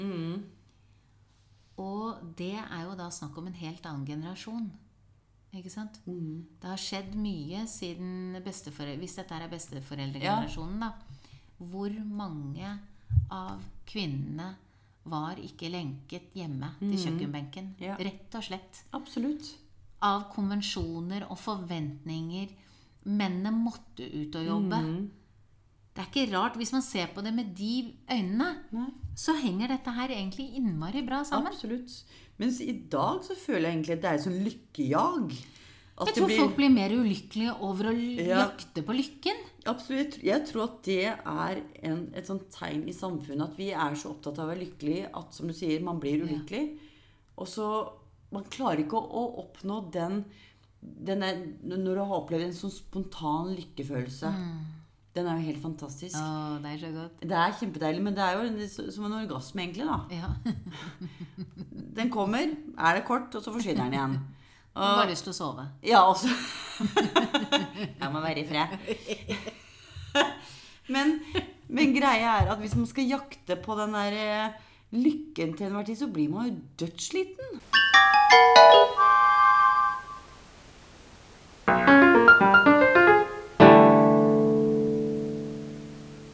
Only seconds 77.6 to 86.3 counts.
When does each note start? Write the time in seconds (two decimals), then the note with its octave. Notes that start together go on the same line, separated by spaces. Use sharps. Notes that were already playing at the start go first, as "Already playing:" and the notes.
77.73 C#6 G6 A6 F7 F#7
77.94 G5 C#6 D6 E6 G#6 A#6
78.14 G#5
78.30 A#4 F#5 B5 A6 C7
78.56 D5 E5 G#5 B5 F#6
78.70 G#4 B4 D5
78.98 G#5 C6 D6 G6
81.68 B1
81.87 C#4
82.02 F4
82.15 A#3
82.28 F6
82.41 G3
82.54 F6
82.66 D4
82.81 C5
82.95 F4
83.07 G#4
83.60 D3 E3 G3 A3